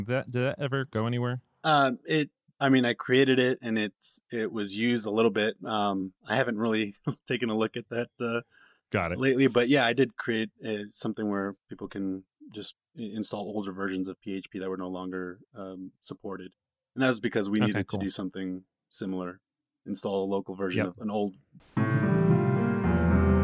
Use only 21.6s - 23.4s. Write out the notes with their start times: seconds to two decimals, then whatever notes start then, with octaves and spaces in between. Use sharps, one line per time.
21.77 A2 C3
21.94 D3
22.03 G3
22.12 E3
22.30 C3 F4
22.56 A#3
22.84 E2 F3
22.99 F3
23.10 C3 G3